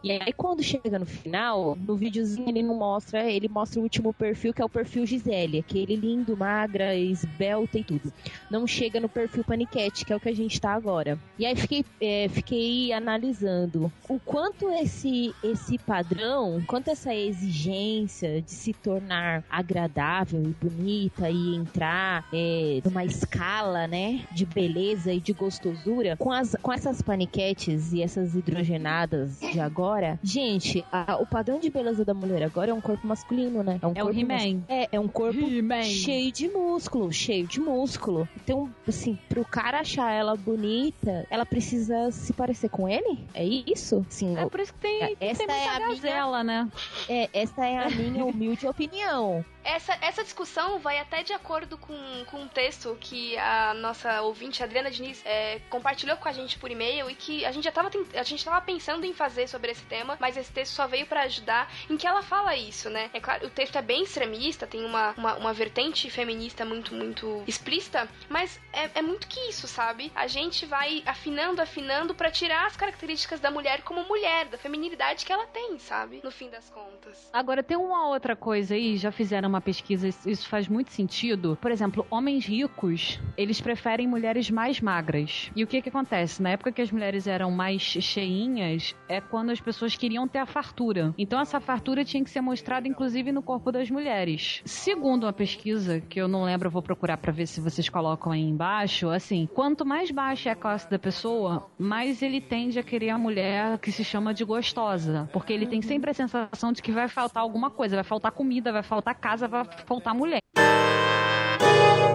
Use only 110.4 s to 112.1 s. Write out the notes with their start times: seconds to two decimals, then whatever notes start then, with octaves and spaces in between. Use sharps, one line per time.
110.56 A2 D#3 G3 A4 B4 C5 A5 C6
111.60 G2 A#2 D3 G#4 B4 D5 D#5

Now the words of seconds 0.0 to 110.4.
E aí quando chega no final, no videozinho ele não mostra, ele mostra o último perfil, que é o perfil Gisele, aquele lindo, magra, esbelta e tudo. Não chega no perfil Paniquete, que é o que a gente tá agora. E aí fiquei, é, fiquei analisando o quanto esse, esse padrão, quanto essa exigência de se tornar agradável e bonita e entrar é, numa escala, né, de beleza e de gostosura, com, as, com essas paniquetes e essas hidrogenadas de agora, gente, a- o padrão de beleza da mulher agora é um corpo masculino, né? um É o corpo He-Man. mas- É, é um corpo He-Man. cheio de músculo, cheio de músculo. Então, assim, pro cara achar ela bonita, ela precisa se parecer com ele? É isso? Sim, É por isso que tem, Essa tem é a minha- gazela, né? é, essa é a minha humilde opinião. Essa, essa discussão vai até de acordo com, com um texto que a nossa ouvinte Adriana Diniz é, compartilhou com a gente por e-mail e que a gente já tava, tent- a gente tava pensando em fazer sobre esse tema, mas esse texto só veio pra ajudar em que ela fala isso, né? É claro, o texto é bem extremista, tem uma, uma, uma vertente feminista muito, muito explícita, mas é, é muito que isso, sabe? A gente vai afinando, afinando pra tirar as características da mulher como mulher, da feminilidade que ela tem, sabe? No fim das contas. Agora, tem uma outra coisa aí, já fizeram uma pesquisa, isso faz muito sentido. Por exemplo, homens ricos, eles preferem mulheres mais magras. E o que que acontece? Na época que as mulheres eram mais cheinhas, é quando as pessoas queriam ter a fartura. Então, essa fartura tinha que ser mostrada, inclusive, no corpo das mulheres. Segundo uma pesquisa, que eu não lembro, eu vou procurar pra ver se vocês colocam aí embaixo, assim, quanto mais baixa é a classe da pessoa, mais ele tende a querer a mulher que se chama de gostosa. Porque ele tem sempre a sensação de que vai faltar alguma coisa, vai faltar comida, vai faltar casa, vai faltar mulher.